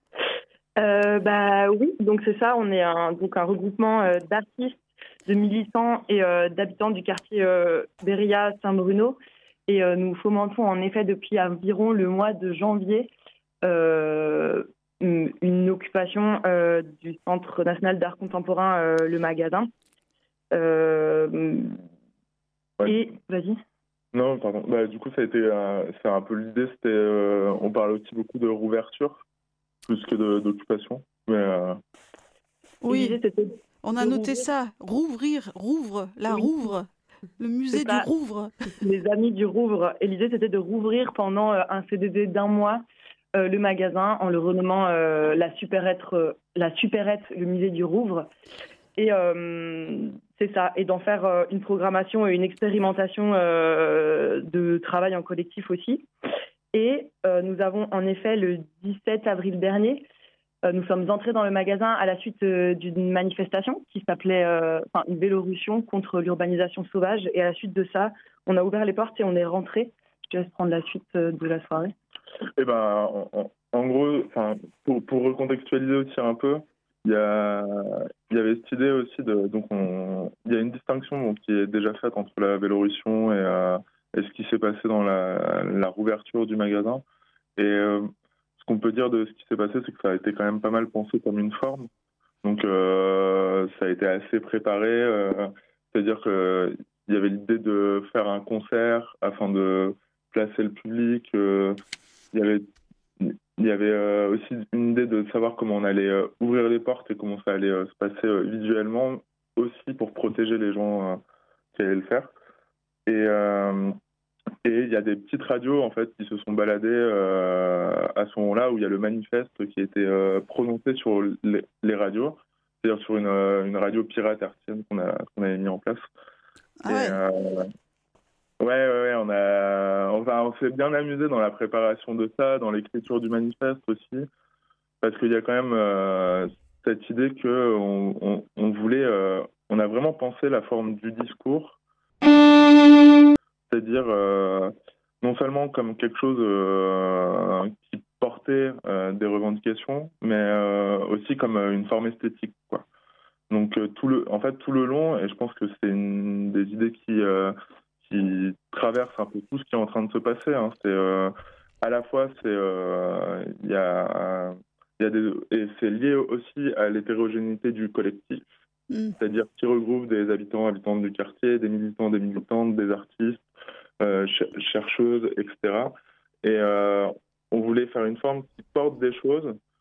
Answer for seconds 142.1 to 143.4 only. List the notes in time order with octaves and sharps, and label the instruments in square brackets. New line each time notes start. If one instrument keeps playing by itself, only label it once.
[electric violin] D4